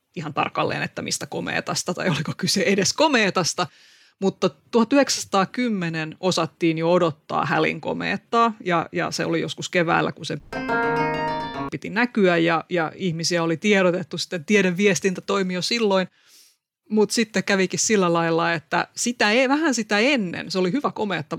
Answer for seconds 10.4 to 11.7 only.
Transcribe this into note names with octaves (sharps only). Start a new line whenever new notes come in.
C4
A#3
D#3
D#4
A#5
D5
D5
C#3